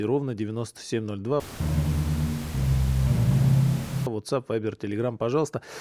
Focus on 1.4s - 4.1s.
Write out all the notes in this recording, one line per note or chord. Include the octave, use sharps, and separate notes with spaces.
D#2 D3 E3
C2
A#2 E3 F#3
C3 E3 A3 C4